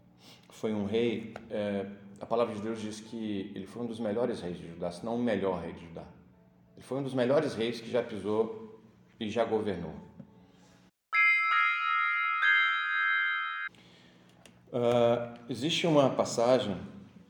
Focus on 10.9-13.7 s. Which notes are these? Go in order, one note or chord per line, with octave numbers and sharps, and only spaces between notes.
E6 G#6 C7 D7 D#7
D#6 F6 G#6 A#6 C7
G6 G#6 C7 G7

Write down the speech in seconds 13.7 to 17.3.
Uh, existe uma passagem